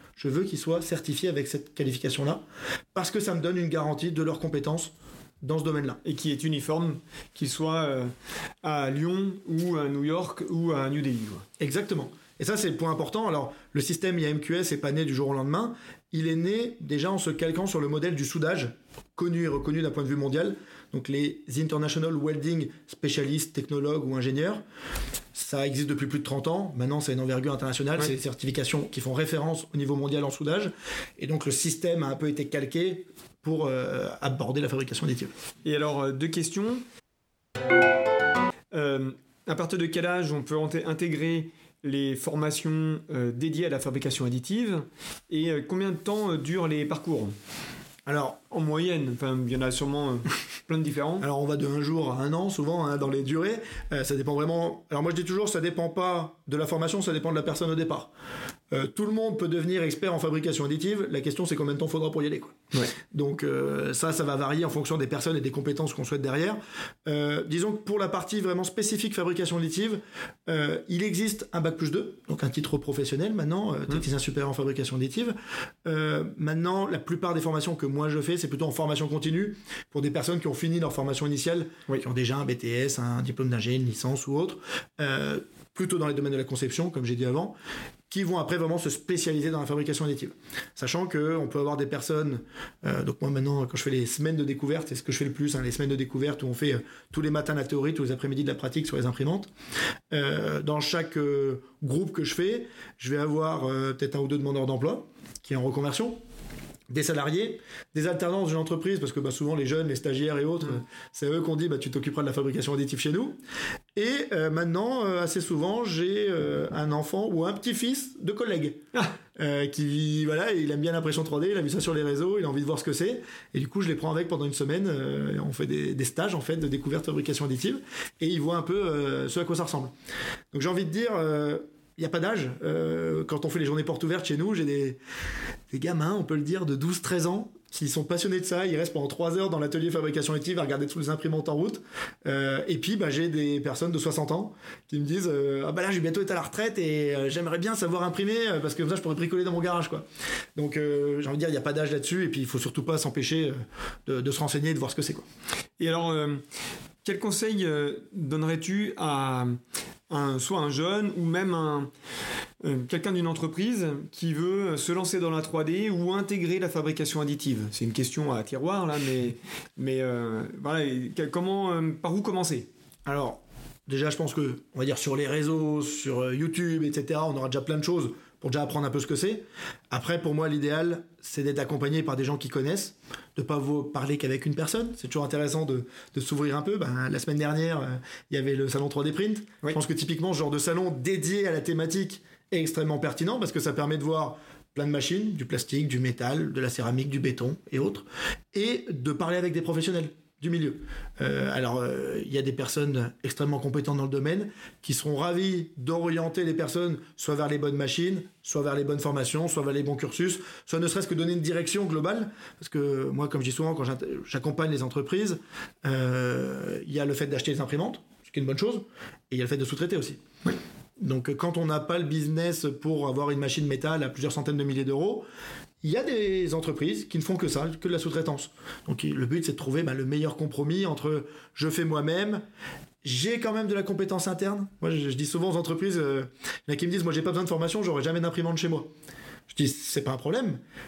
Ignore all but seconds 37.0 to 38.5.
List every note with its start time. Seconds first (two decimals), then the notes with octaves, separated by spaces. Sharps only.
37.55 C3 B3
37.70 F4 F#5
37.82 E4 G#5
38.06 A4 C5
38.19 D2 F#5
38.35 F#3 B3 F#4